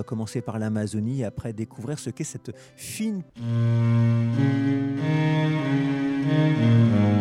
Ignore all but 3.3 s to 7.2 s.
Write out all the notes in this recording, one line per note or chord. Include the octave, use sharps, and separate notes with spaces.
A#2
C#3
D#3
C#3
D#3
A#2
G#2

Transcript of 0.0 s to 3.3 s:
commencer par l'Amazonie et après découvrir ce qu'est cette fine